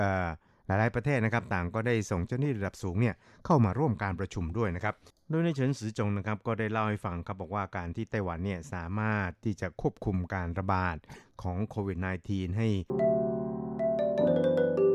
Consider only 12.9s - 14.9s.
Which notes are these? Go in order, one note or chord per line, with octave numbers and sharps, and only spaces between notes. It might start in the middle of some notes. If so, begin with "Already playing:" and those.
Already playing: D2 C3 F#3 C4 G4
E5
E5
D5
F#2 E3 B3 D4 D5
C5
B4
C5
B4
G4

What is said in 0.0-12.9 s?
หลายๆประเทศนะครับต่างก็ได้ส่งเจ้าหน้าที่ระดับสูงเนี่ยเข้ามาร่วมการประชุมด้วยนะครับโดยในเฉินซือจงนะครับก็ได้เล่าให้ฟังครับบอกว่าการที่ไต้หวันเนี่ยสามารถที่จะควบคุมการระบาดของโควิด -19 ให้